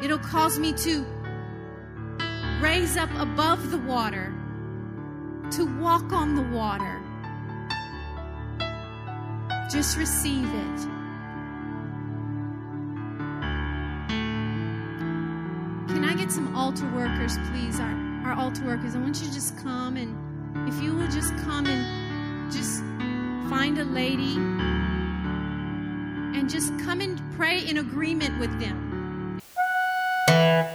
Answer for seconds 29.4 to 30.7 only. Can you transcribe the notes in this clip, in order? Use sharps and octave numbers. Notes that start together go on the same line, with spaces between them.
F#5
E3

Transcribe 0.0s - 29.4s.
It'll cause me to raise up above the water, to walk on the water. Just receive it. Can I get some altar workers, please? Our, our altar workers. I want you to just come and if you will just come and just find a lady and just come and pray in agreement with them.